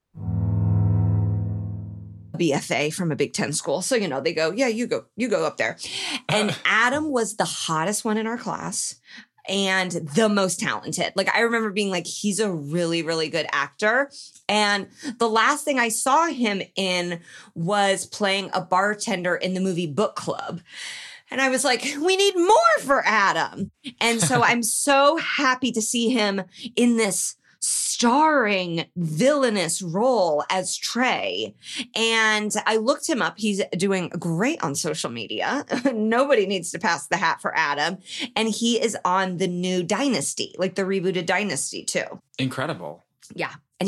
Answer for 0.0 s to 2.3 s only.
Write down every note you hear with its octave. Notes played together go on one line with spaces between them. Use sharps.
E2 G#2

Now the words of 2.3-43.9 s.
BFA from a Big Ten school. So, you know, they go, yeah, you go, you go up there. And Adam was the hottest one in our class and the most talented. Like I remember being like, he's a really, really good actor. And the last thing I saw him in was playing a bartender in the movie Book Club. And I was like, we need more for Adam. And so I'm so happy to see him in this starring villainous role as Trey. And I looked him up. He's doing great on social media. Nobody needs to pass the hat for Adam. And he is on the new Dynasty, like the rebooted Dynasty too. Incredible. Yeah. And